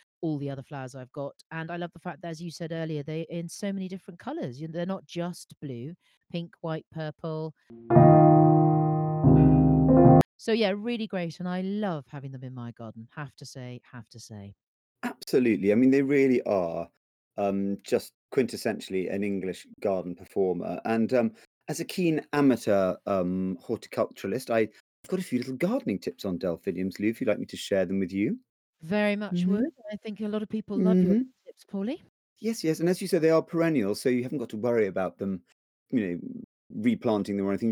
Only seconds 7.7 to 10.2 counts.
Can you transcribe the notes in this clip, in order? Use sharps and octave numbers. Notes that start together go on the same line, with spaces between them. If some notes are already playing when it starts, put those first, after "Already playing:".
Already playing: A#2
F4
D#3 D#4
C#2 C3 D#3
C4
F4
D#3 D#4